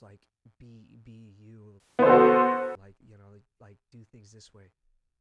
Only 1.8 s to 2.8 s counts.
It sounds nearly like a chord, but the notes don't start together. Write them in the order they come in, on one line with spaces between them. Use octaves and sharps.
B3 C5 A4 F#4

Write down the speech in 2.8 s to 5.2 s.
Like you know, like, like do things this way.